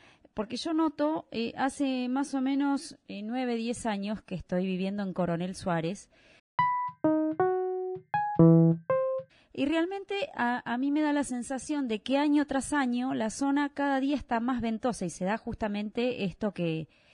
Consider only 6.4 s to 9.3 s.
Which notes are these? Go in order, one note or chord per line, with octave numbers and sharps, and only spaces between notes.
B5
D#4
F#4
G#5
E3
C5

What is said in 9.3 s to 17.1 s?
y realmente a, a, mí me da la sensación de que año tras año la zona cada día está más ventosa y se da justamente esto que,